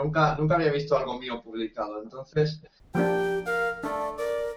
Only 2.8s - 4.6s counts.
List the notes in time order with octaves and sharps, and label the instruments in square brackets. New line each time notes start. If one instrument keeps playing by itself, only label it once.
[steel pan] F3 A#3 D4 [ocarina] G4 [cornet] G5
[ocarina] A#4 [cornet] F5
[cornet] A3 [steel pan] D4 A4 [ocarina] D5
[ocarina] A#4 [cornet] D5